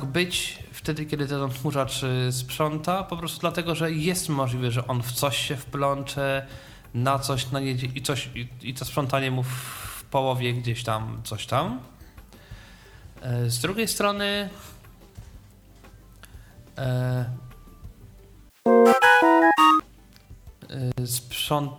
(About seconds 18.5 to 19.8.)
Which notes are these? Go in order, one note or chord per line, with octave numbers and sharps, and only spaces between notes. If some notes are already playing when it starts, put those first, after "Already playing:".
A#3 F#4 A#4 C5
G5 E6
B4 G#5 A#5 F#6 G#6 F#7
E4 F#5 A#5
G#5 A#6
D#4 A#5 C#6 D#6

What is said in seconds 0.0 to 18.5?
być wtedy, kiedy ten odkurzacz y, sprząta, po prostu dlatego, że jest możliwe, że on w coś się wplącze, na coś najedzie i, coś, i, i to sprzątanie mu w, w połowie gdzieś tam, coś tam. E, Z drugiej strony, e,